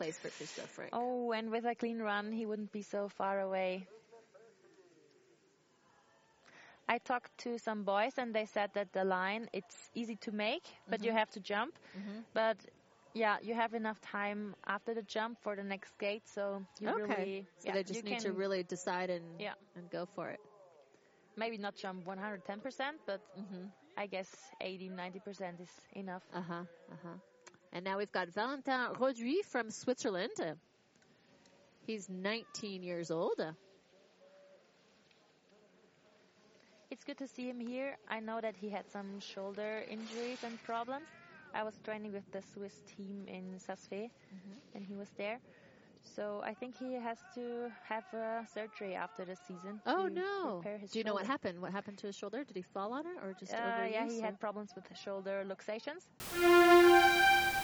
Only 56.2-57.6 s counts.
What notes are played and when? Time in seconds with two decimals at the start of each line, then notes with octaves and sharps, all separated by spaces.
56.30 F4
56.80 G5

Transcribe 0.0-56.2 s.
place for Christoph Frank. Oh, and with a clean run, he wouldn't be so far away. I talked to some boys and they said that the line it's easy to make, but you have to jump. But yeah, you have enough time after the jump for the next skate, so you okay. really so yeah, they just need to really decide and Yeah. and go for it. maybe not jump 110%, but I guess 80, 90% is enough. Uh huh. Uh huh. And now we've got Valentin Roduit from Switzerland. He's 19 years old. It's good to see him here. I know that he had some shoulder injuries and problems. I was training with the Swiss team in Saas-Fee, and he was there. So I think he has to have a surgery after the season. Oh no! Do you know what happened? What happened to his shoulder? Did he fall on it or just Uh, overuse? yeah, he had problems with the shoulder luxations.